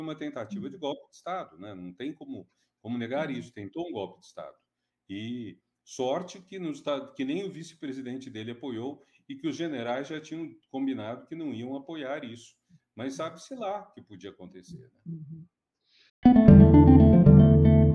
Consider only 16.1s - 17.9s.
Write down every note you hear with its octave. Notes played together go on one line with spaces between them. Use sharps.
B3
A3
E2 D3 G3
A3
D4
C4
A3
F3
E2 D3 G3
A3
A3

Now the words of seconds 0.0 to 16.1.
uma tentativa de golpe de Estado. Né? Não tem como, como negar isso. Tentou um golpe de Estado. E sorte que, no estado, que nem o vice-presidente dele apoiou e que os generais já tinham combinado que não iam apoiar isso. Mas sabe-se lá que podia acontecer. Né? Uhum.